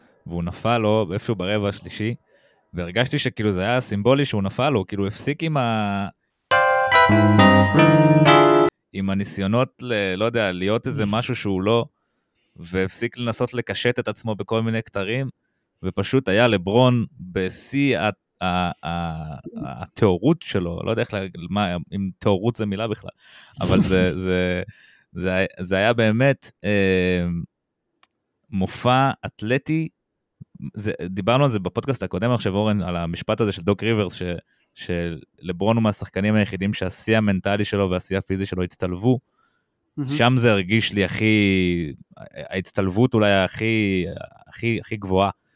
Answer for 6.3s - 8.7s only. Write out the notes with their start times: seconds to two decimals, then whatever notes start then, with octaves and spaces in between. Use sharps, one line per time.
6.51 C5 D5 F5 G5
6.92 B4 E5 G5 B5
7.09 G#2 E4
7.38 G2 C4 D#5 A#5
7.74 D3 E3 D#4
8.25 D4 E4 F4 G#4 E5